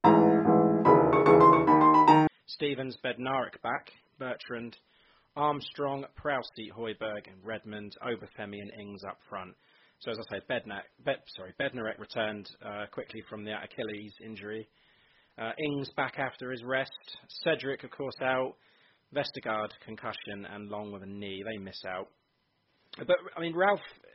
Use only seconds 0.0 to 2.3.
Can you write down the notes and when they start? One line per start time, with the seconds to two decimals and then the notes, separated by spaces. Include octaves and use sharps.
0.04 A1 G#2 E3 A#5
0.45 A1 G#2 E3
0.85 E1 D#2 C#3 E3 B5
1.13 C#6
1.26 E1 D#2 C#3 E3 C#6
1.40 C6
1.53 C#6
1.67 D#2 D#3 B5
1.81 C6
1.94 B5
2.08 D#3 A#5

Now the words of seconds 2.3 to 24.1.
Stephens, Bednarek back, Bertrand, Armstrong, Prowse, Højbjerg, and Redmond, Obafemi and Ings up front. So as I say, Bednar, Bed, sorry, Bednarek returned uh, quickly from the Achilles injury. Uh, Ings back after his rest. Cedric, of course, out. Vestergaard concussion and Long with a knee. They miss out. But I mean, Ralph